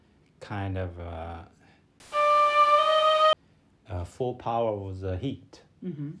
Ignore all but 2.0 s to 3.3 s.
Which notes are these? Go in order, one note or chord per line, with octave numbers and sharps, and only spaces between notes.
D5
D#5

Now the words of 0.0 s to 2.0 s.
kind of uh,